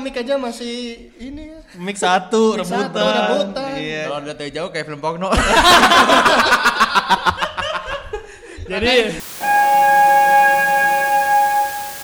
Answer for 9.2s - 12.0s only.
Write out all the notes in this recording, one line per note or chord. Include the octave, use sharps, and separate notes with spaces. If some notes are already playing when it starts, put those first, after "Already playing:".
C#5 G#5